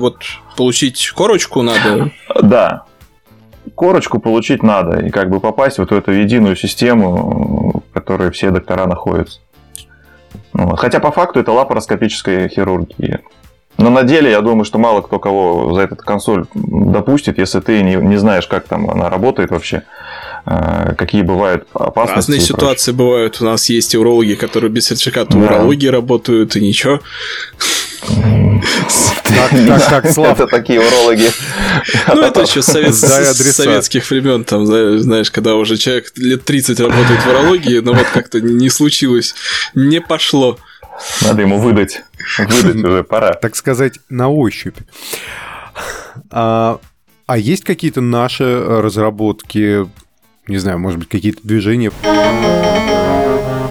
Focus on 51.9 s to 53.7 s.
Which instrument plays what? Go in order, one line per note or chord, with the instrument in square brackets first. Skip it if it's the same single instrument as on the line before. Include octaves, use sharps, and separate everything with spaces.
[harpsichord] G#3 [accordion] D#4
[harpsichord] G#3
[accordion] A#2 [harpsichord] A3
[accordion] F3 [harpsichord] G#3
[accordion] F#2 [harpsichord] G#3
[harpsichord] A3
[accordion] F#2
[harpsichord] G#3
[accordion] C#3
C3
C3